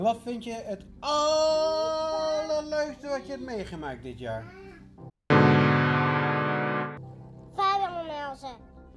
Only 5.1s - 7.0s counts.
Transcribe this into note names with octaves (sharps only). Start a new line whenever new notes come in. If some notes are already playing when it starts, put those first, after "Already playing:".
G#2 B2 D3